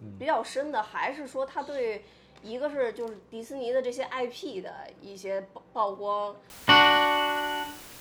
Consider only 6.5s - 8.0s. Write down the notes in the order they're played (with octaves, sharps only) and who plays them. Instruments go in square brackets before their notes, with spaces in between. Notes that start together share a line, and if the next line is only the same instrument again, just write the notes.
[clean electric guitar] D4 F#4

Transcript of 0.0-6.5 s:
比较深的，还是说他对 一个是就是迪士尼的这些 IP 的一些曝曝光